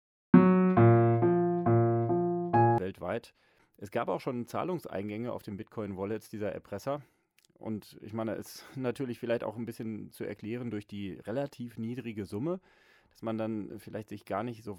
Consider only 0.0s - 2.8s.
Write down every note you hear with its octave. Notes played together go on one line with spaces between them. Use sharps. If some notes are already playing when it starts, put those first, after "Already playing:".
F#3
A#2
F3
A#2
F3
A#2 G#5